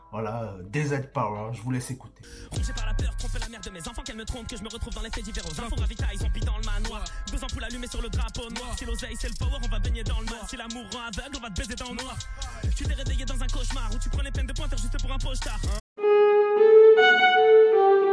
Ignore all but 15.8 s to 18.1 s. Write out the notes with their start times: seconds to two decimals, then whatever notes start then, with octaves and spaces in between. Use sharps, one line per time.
15.99 G#4
16.57 A4
16.99 F#5
17.37 A4
17.75 G4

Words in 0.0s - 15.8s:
Voilà, DZ Power, je vous laisse écouter. Rongé par la peur, tromper la mère de mes enfants, qu'elle me trompe, que je me retrouve dans les faits divers aux infos ravitailles, zombie dans le manoir. Deux ampoules allumées sur le drapeau noir. Si l'oseille c'est le power, on va baigner dans le noir. Si l'amour rend aveugle, on va te baiser dans le noir. Tu t'es réveillé dans un cauchemar où tu prenais peine de pointeur juste pour un postard.